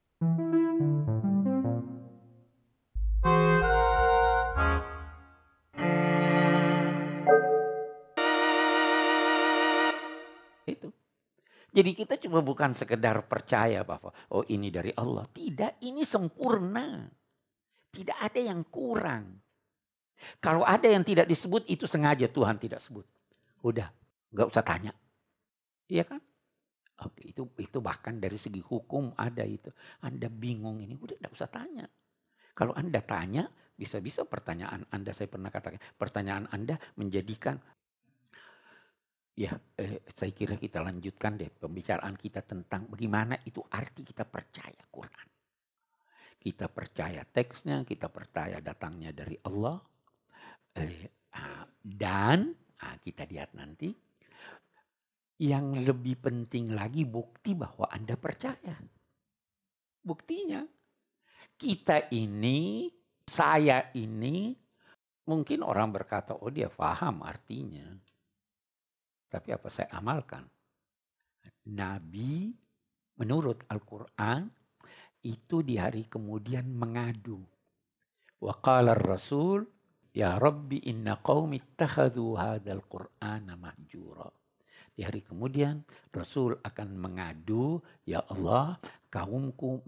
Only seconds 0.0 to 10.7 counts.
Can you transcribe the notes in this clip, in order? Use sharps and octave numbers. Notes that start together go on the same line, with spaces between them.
E3
E4
E4
D3
A2
G3
C4
A#2
G#1
E3 F#4 G#4 C5
A1 A#4 C5 F#5
A#1
D#2 F3 G#3 C#4
D3 F3
A4 C#5 F#5
D#4 F4 A#4 D5 F#5 A#5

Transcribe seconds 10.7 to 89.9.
itu. Jadi kita cuma bukan sekedar percaya bahwa oh ini dari Allah. Tidak, ini sempurna. Tidak ada yang kurang. Kalau ada yang tidak disebut itu sengaja Tuhan tidak sebut. Udah, nggak usah tanya. Iya kan? Oke, itu itu bahkan dari segi hukum ada itu. Anda bingung ini, udah nggak usah tanya. Kalau Anda tanya, bisa-bisa pertanyaan Anda saya pernah katakan, pertanyaan Anda menjadikan Ya, eh, saya kira kita lanjutkan deh pembicaraan kita tentang bagaimana itu arti kita percaya Quran. Kita percaya teksnya, kita percaya datangnya dari Allah. Eh, ah, dan ah, kita lihat nanti yang lebih penting lagi bukti bahwa Anda percaya. Buktinya kita ini, saya ini mungkin orang berkata, oh dia paham artinya. Tapi apa saya amalkan? Nabi menurut Al-Quran itu di hari kemudian mengadu. Wa qala rasul ya Rabbi inna qawmi ittakhadhu hadzal qur'ana mahjura. Di hari kemudian Rasul akan mengadu, ya Allah, kaumku